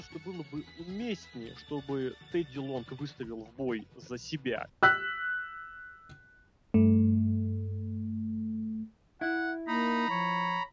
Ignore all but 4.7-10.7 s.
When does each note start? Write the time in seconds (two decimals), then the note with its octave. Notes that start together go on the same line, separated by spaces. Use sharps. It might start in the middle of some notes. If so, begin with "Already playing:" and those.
4.83 E6 F#6 B6
6.74 G2 A3
9.21 E4 F#5
9.67 A#3 D#4 A#5 B5
10.10 F3 C#5